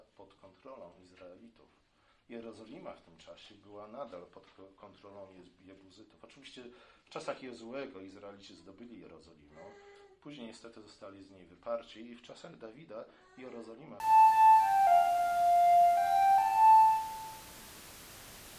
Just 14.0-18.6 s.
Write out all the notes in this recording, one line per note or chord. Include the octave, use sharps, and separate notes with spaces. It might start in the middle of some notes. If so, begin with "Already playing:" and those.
Already playing: A5
A5
G5
F5
F5
G5
A5